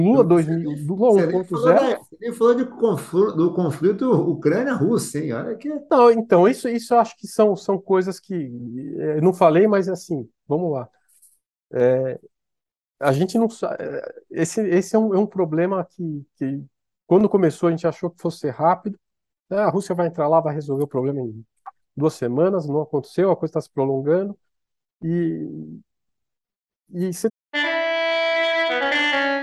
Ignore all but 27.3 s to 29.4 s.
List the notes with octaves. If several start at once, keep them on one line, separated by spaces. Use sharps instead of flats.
D4
E4
B3
C#4
D4
C#4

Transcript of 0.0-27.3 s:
Lula 2000, Lula 1.0. Você nem falou de conflito, do conflito Ucrânia-Rússia, hein? Olha que. Não, então, isso, isso eu acho que são, são coisas que. É, não falei, mas assim, vamos lá. É, a gente não sabe. É, esse, esse é um, é um problema que, que, quando começou, a gente achou que fosse rápido. Né? A Rússia vai entrar lá, vai resolver o problema em duas semanas, não aconteceu, a coisa está se prolongando. E, e você